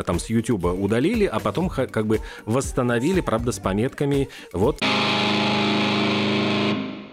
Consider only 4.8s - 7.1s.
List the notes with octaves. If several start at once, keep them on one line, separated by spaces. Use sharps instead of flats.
G#2 C3